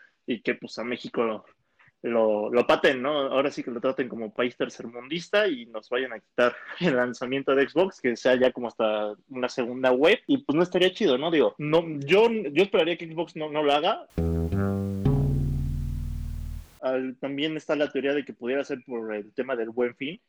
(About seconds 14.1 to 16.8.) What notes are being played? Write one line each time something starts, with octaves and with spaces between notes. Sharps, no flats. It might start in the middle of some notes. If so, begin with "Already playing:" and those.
E2
G2
D#1 C#3 C4